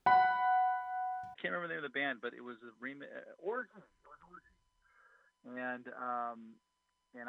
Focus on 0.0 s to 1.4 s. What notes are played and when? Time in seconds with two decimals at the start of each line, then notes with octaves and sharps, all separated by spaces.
0.06 F#5 B5